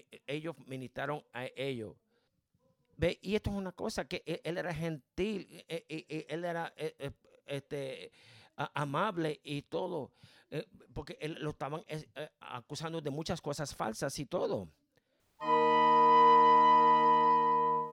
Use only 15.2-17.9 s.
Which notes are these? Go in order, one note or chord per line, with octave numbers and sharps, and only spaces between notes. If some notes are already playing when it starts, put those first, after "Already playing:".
D#3 A#3 A#4 D#5 A5 B5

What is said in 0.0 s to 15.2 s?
ellos ministraron a ellos. ¿Ve? Y esto es una cosa, que e, él era gentil, e, e, él era este, amable y todo, eh, porque él lo estaban eh, acusando de muchas cosas falsas y todo.